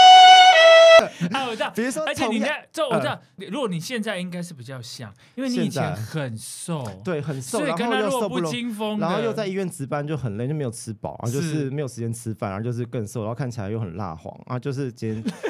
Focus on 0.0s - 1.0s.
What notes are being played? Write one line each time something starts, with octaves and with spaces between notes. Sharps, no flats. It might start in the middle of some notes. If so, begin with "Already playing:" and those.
Already playing: F#5
E5